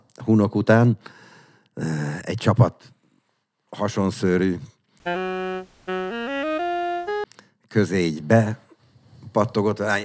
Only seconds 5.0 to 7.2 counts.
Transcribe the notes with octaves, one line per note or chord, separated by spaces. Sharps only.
F3
F#3
F#3
A#3
C#4
D#4
F4
G#4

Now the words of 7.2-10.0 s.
közé így be pattogott,